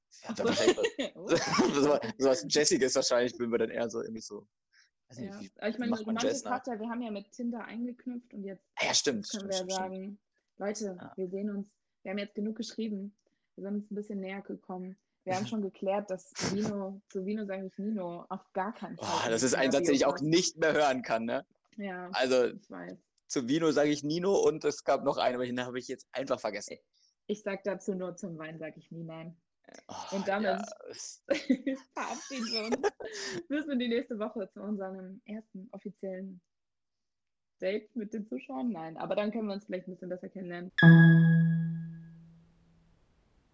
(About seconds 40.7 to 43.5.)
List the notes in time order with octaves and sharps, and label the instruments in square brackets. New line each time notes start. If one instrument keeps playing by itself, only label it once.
[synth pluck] E3 G#6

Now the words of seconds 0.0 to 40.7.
ja, so. Oh. so, so was Jessiges wahrscheinlich würden wir dann eher so irgendwie so. Nicht, Ja. wie, ich meine, Romantik hat ja, wir haben ja mit Tinder eingeknüpft und jetzt Ah, ja, stimmt. können stimmt, wir ja stimmt, stimmt. sagen, Leute, Ja. wir sehen uns, wir haben jetzt genug geschrieben, wir sind uns ein bisschen näher gekommen. Wir haben schon geklärt, dass Vino, zu Vino sage ich Nino, auf gar keinen Fall. Oh, das ist ein Satz, den ich auch nicht mehr hören kann. Ne? Ja, Also ich weiß. zu Vino sage ich Nino und es gab noch einen, aber den habe ich jetzt einfach vergessen. Ich sag dazu nur zum Wein, sage ich nie nein. Oh, Und damit- ja, Verabschieden wir uns. Bis in die nächste Woche zu unserem ersten offiziellen Date mit den Zuschauern. Nein, aber dann können wir uns vielleicht ein bisschen besser kennenlernen.